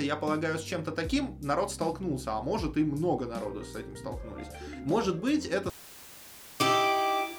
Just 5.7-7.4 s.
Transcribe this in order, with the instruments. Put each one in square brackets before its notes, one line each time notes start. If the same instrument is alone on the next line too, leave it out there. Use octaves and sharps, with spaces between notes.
[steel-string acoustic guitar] D#4 E4 G4 [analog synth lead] D6